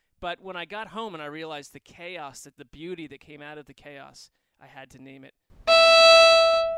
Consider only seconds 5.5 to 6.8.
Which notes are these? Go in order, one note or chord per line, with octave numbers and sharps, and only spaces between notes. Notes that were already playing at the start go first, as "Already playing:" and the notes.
E5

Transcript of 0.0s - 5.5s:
But when I got home and I realized the chaos, that the beauty that came out of the chaos, I had to name it